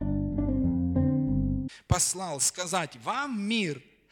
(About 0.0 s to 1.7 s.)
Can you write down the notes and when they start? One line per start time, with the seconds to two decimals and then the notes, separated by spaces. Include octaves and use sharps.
0.01 G1 D4
0.32 G1
0.38 D4
0.48 C4
0.64 F2
0.95 D3 C4
1.27 G1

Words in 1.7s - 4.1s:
послал сказать вам мир